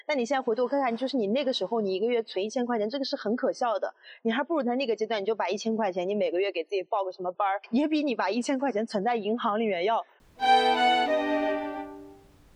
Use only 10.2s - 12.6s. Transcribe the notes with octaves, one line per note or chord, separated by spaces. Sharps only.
B3 E4 A4 G5
F#5
D4 G4 D#5